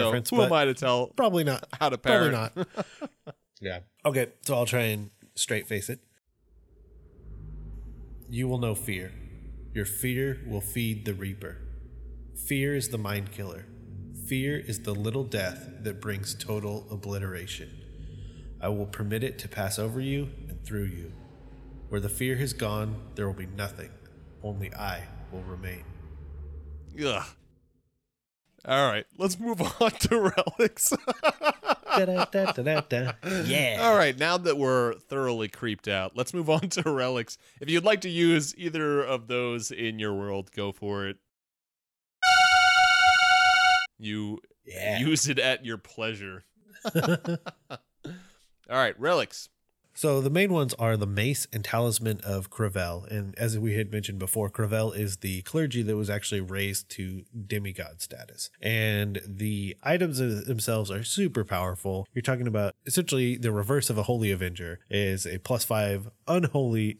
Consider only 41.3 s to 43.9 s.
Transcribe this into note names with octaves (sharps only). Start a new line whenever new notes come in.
F#5 F6